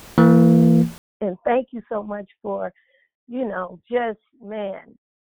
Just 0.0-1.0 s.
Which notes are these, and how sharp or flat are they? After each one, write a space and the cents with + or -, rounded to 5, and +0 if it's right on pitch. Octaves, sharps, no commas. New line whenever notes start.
E3 +20 A#3 -20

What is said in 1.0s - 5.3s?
And thank you so much for, you know, just man,